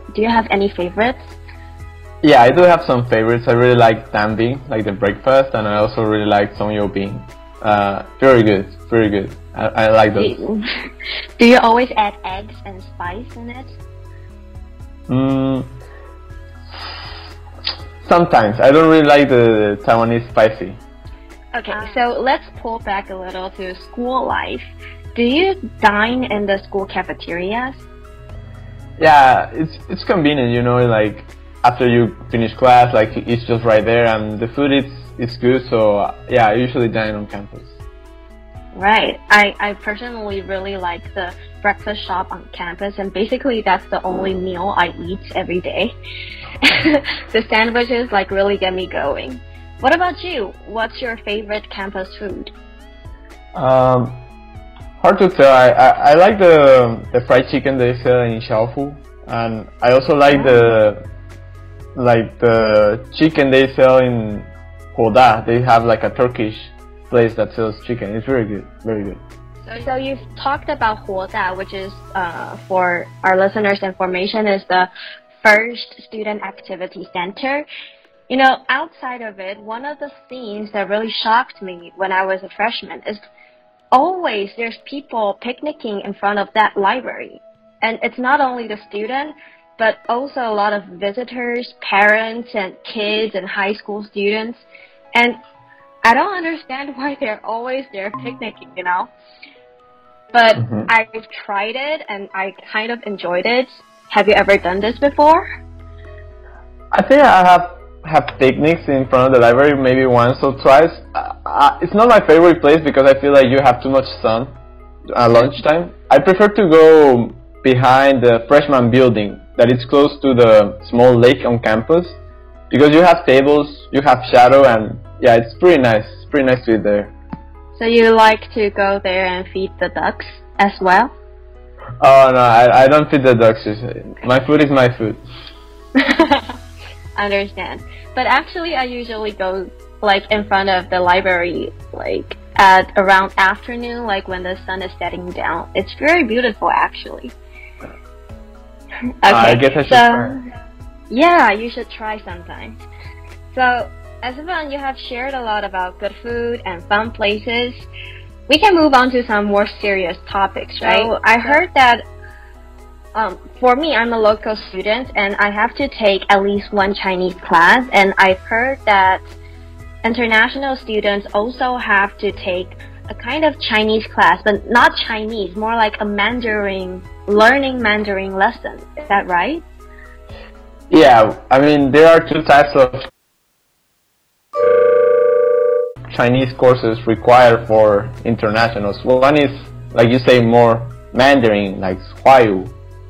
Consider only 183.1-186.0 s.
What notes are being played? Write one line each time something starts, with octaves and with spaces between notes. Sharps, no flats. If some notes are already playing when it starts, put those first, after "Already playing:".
A#4 B4 D5 D6